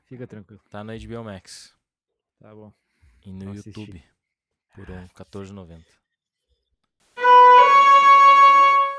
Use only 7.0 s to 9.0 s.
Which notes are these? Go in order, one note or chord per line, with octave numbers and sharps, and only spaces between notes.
B4
C#5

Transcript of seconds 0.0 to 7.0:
Fica tranquilo. Tá na HBO Max. Tá bom. E no Vou assistir. YouTube. Por um R$14,90.